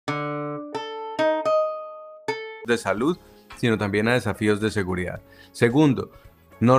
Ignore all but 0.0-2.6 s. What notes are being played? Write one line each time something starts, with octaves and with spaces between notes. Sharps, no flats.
D3
A4
D#4
D#5
A4